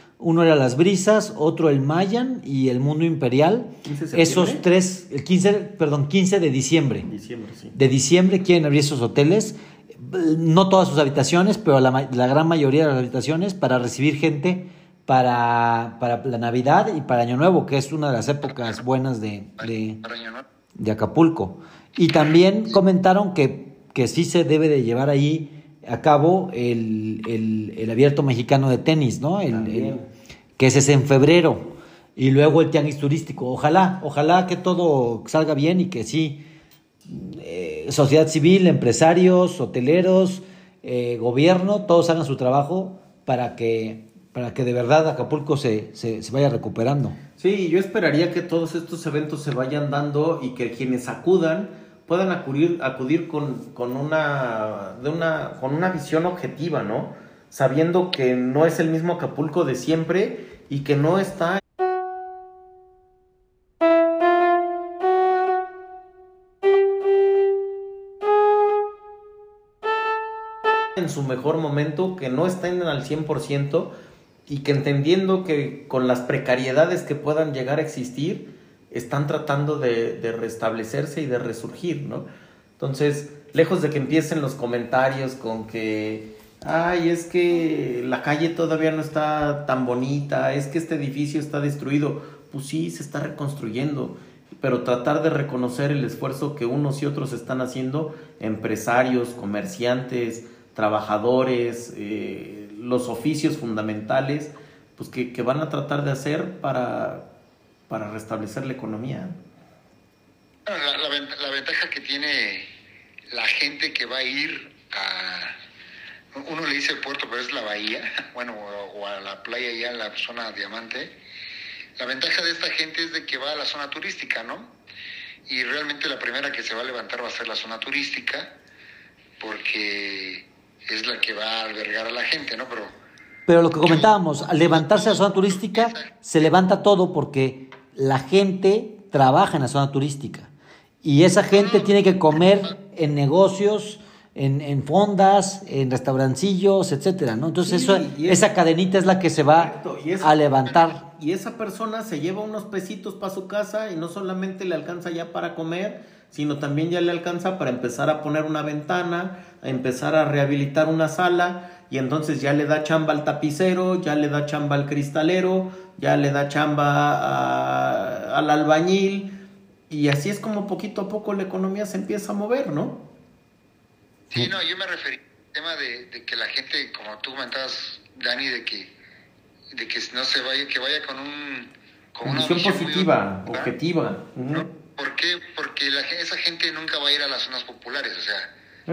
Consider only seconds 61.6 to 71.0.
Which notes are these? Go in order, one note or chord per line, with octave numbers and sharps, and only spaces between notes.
F#4
E4
F4
F#4
G4
G4
G#4
A4
A4